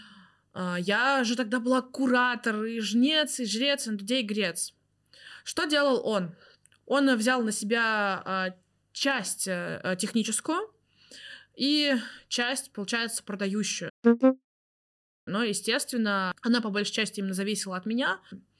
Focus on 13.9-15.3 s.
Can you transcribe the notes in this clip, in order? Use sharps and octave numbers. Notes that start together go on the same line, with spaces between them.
A#3
C4